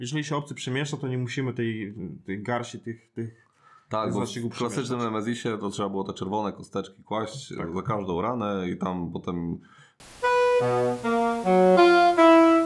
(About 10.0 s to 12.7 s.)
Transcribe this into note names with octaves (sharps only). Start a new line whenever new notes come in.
B4
B2
A#3
F#3
F4
E4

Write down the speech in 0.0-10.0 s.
jeżeli się obcy przemieszcza, to nie musimy tej, tej garści tych, tych Tak, bo w klasycznym przemieszczać. Nemezisie to trzeba było te czerwone kosteczki kłaść Tak. za każdą ranę i tam potem